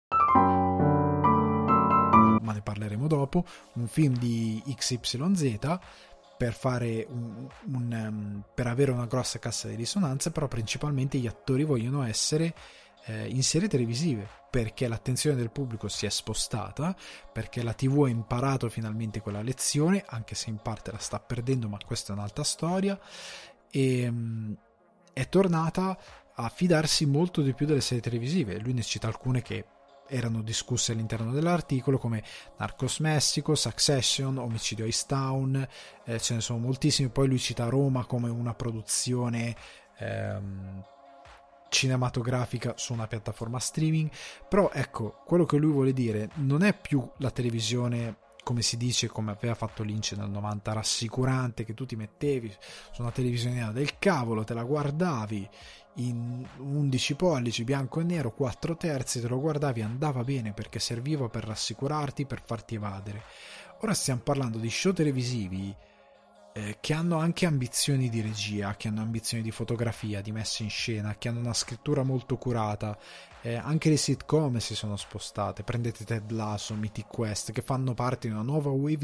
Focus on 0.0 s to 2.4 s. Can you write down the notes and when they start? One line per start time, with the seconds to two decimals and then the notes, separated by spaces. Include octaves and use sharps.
0.12 E6
0.20 D6
0.28 C6
0.35 F#2 G5 B5
0.79 D3
1.24 A3 B5 D6
1.68 F#2 C6 E6
1.90 C6 E6
2.13 A2 B5 D6